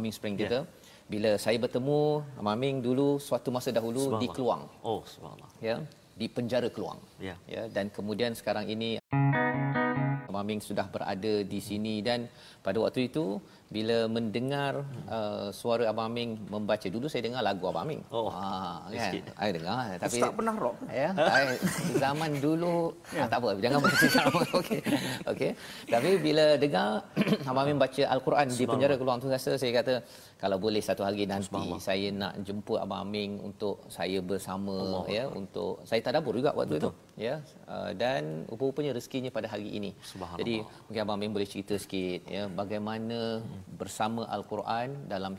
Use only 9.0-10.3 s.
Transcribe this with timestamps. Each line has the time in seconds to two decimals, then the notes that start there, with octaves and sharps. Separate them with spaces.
9.13 C#3
9.33 B3 D#4
9.54 C#3
9.75 B3 D#4
9.96 C#3